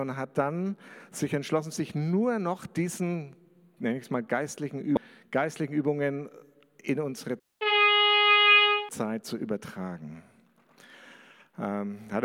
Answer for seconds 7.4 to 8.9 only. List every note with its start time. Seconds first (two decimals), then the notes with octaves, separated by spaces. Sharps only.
7.63 G#4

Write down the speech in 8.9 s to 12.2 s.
Zeit zu übertragen. Ähm, hat